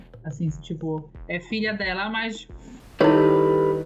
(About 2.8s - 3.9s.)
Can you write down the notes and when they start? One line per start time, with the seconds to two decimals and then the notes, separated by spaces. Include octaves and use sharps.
3.01 D#3 G3 E4 G4 A4 B4 C#5